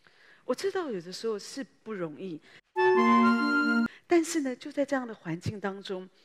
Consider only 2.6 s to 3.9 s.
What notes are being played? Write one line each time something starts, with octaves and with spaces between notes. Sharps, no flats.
F#4 A5
A#3 C6
F6
D4
A#3